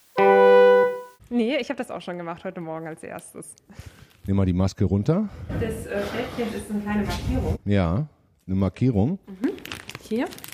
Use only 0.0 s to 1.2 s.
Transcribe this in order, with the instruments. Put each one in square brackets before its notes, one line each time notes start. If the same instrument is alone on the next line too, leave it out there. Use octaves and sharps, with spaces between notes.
[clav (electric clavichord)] G3 [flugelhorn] B4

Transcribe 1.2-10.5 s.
Nee, ich habe das auch schon gemacht heute Morgen als erstes. Nehmen wir die Maske runter. Das äh, Stäbchen ist eine kleine Markierung. Ja, eine Markierung. Mhm. Hier.